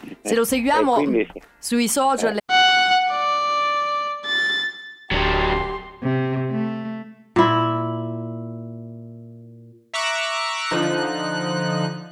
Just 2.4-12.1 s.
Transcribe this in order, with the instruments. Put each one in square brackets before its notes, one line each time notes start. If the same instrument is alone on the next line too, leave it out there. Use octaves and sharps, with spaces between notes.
[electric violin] F#5
D5
A6
[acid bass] D1 [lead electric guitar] F#3 D4 [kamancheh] G4 C6
[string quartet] C3
A3
[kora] A#2 E4
[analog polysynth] E5 A#5 C#6 D6 E6 F#6
D3 F3 D#4 F#6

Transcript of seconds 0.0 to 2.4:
Se lo seguiamo quindi... sui social eh.